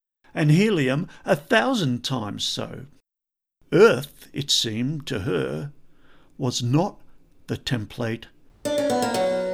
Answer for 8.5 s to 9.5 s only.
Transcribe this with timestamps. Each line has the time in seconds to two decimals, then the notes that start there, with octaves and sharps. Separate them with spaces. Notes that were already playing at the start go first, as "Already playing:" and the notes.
8.65 D4
8.78 C#4
8.90 B3
9.02 A#3
9.14 F#3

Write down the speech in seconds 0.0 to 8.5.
and helium a thousand times so. Earth, it seemed to her, was not the template